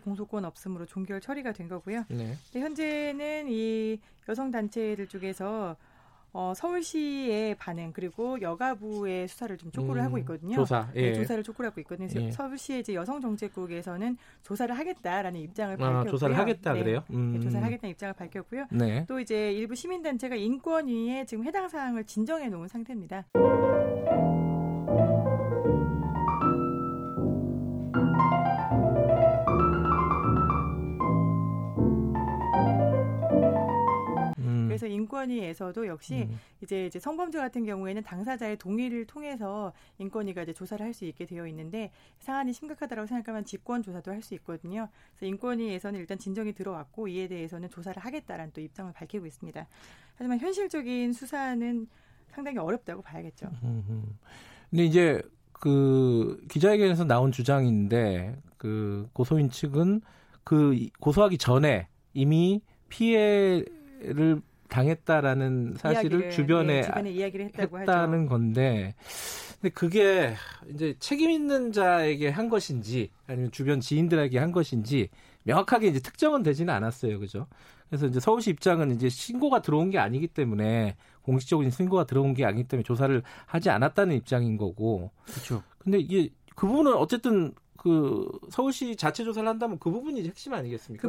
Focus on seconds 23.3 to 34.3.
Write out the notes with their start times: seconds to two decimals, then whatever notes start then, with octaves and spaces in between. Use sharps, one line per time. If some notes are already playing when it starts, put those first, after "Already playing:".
23.35 A1 G2 E3 A3 A#4
23.44 C5
23.54 A#4
23.63 C5
23.73 D5
24.06 E5
24.10 E1 E2 E3 F5
24.88 A#1 A2 E3 D5
24.98 E5
25.07 D5
25.26 C5
25.39 C5
25.51 A#4
25.64 E1 D2 D3 G3 A#3 A#4
26.02 A5
26.15 A#5
26.28 D6
26.41 F1 F2 D3 F3 E6
27.17 G1 F2 D3 G3
27.94 E2 C3 E3 F6
28.14 A#5
28.19 C6
28.32 F5
28.45 G5
28.58 A5
28.71 C2 A#2 G3 F5
28.83 E5
28.96 D5
29.09 E5
29.16 F5
29.22 E5
29.34 E5
29.47 E1 D2 D3 F3 D6
29.59 E6
29.73 F6
29.85 E6
29.92 D6
29.98 C6
30.11 D6
30.23 E1 D2 C3 E6
30.36 E6
30.50 D6
31.00 A1 A2 E3 A#3 C6
31.76 D2 C3 F3 A3
32.15 A5
32.28 A5
32.41 A#5
32.53 A1 A2 G3 G5
32.66 F5
32.79 D5
32.92 C5
33.22 E5
33.30 G2 D3 A3 C4 D5
33.42 E5
33.56 A5
33.68 A#5
33.87 C6
34.06 E3 A#3 A5
34.17 G5